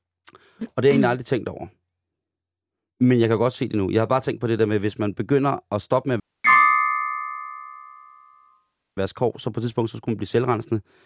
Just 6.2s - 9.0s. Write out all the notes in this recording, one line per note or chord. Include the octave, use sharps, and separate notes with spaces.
C6 D6 D#6 A6 C7 C#7